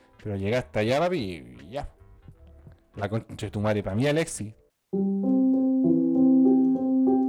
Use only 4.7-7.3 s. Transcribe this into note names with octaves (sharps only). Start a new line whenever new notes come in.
G3
C4
C4
E3
C4
G4
C4
G4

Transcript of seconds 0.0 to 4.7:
Pero llegaste allá, papi, y ya. La concha de tu madre, para mí, Alexis,